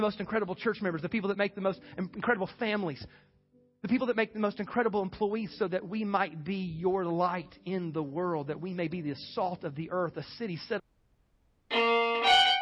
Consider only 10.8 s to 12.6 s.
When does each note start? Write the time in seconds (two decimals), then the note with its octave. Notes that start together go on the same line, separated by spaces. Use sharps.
11.71 A#3
12.23 F#5 G5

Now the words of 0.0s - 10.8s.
most incredible church members, the people that make the most incredible families, the people that make the most incredible employees, so that we might be your light in the world, that we may be the salt of the earth, a city set